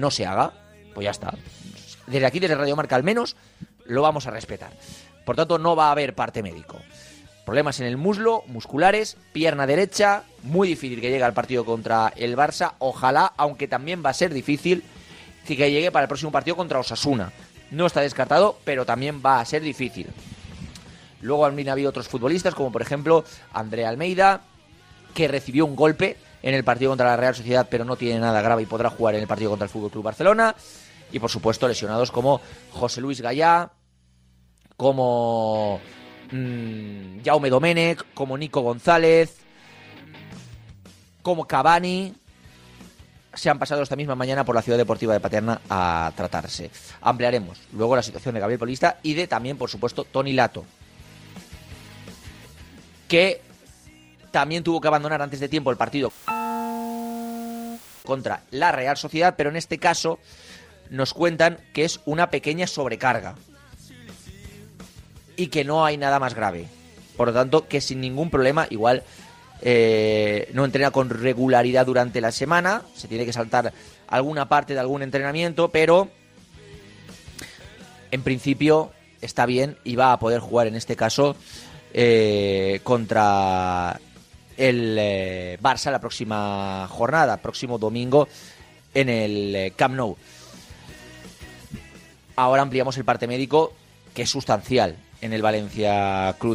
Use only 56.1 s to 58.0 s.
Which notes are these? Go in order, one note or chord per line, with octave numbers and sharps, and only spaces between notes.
A#3 A5 E6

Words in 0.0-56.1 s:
no se haga. Pues ya está. Desde aquí, desde Radio Marca al menos, lo vamos a respetar. Por tanto, no va a haber parte médico. Problemas en el muslo, musculares, pierna derecha, muy difícil que llegue al partido contra el Barça. Ojalá, aunque también va a ser difícil, que llegue para el próximo partido contra Osasuna. No está descartado, pero también va a ser difícil. Luego han habido otros futbolistas, como por ejemplo Andrea Almeida, que recibió un golpe en el partido contra la Real Sociedad, pero no tiene nada grave y podrá jugar en el partido contra el Fútbol Club Barcelona. Y por supuesto, lesionados como José Luis Gallá, como mmm, Jaume Domenech, como Nico González, como Cavani. Se han pasado esta misma mañana por la ciudad deportiva de Paterna a tratarse. Ampliaremos luego la situación de Gabriel Polista y de también, por supuesto, Tony Lato, que también tuvo que abandonar antes de tiempo el partido